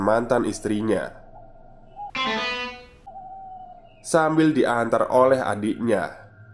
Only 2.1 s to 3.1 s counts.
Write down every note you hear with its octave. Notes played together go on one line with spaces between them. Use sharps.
C4
A3
B3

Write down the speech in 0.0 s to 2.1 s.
mantan istrinya.